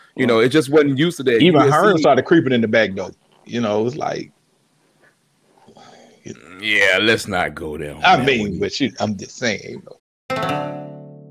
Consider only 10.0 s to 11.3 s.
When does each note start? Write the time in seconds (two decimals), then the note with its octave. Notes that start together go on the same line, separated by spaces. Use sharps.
10.30 C4
10.36 A3
10.43 F#3
10.49 D3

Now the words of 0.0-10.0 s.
You know, it just wasn't used to that. Even Hearn started creeping in the back though. You know, it was like yeah, let's not go there. I mean, but you, I'm just saying, you know.